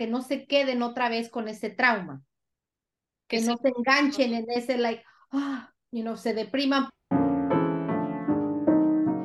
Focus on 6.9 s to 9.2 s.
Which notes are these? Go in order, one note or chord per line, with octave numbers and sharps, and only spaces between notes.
F2 D3 F3 A#3 C#4
E3 G#3 C4 E4 A4
D3 F3 A3
G#2 D#3 G#3 D4
D#3 F#3 A3 C4 D#4
C#3 F#3 A#3 D#4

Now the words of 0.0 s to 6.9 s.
que no se queden otra vez con ese trauma? Que no se enganchen en ese, like, ah, you know, se depriman